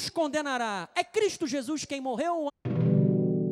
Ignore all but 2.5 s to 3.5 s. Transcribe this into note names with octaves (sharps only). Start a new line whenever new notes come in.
B2
G3
E3
B2
D3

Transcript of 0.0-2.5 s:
os condenará? É Cristo Jesus quem morreu